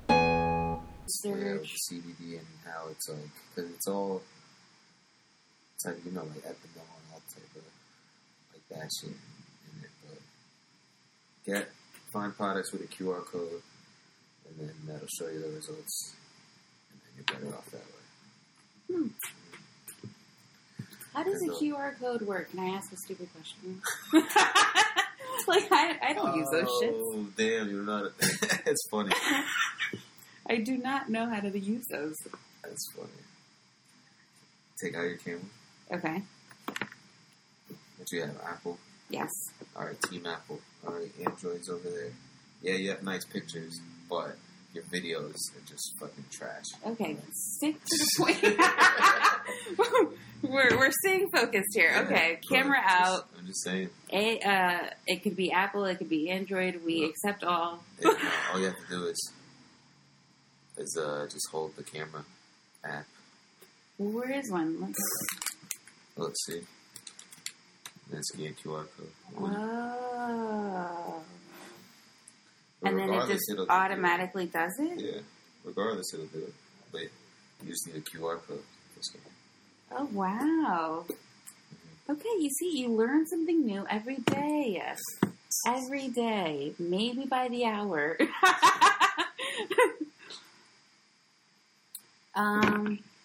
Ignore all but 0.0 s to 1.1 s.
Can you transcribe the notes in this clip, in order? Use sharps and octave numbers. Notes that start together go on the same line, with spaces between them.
E2 G#5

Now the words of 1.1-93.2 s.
the- yeah, with research. the CBD and how it's like, because it's all, you know, like ethanol and all type of, like that shit in it. But get, find products with a QR code, and then that'll show you the results, and then you're better off that way. Hmm. How does a QR code work? Can I ask a stupid question? like, I, I don't use those oh, shits. Oh, damn, you're not, it's funny. I do not know how to use those. That's funny. Take out your camera. Okay. What you have, Apple? Yes. All right, Team Apple. All right, Androids over there. Yeah, you have nice pictures, but your videos are just fucking trash. Okay. Stick to the point. we're we're staying focused here. Okay. Camera ahead. out. Just- I'm just saying. A, uh, it could be Apple. It could be Android. We Yeah. accept all. it- all you have to do is is uh, just hold the camera app. Well, where is one? Let's, Let's see. Scan QR code. oh. And then it just it'll do automatically does it. Yeah. Regardless, it'll do it. But you just need a QR code. Oh, wow. Okay, you see, you learn something new every day. Every day. Maybe by the hour. um,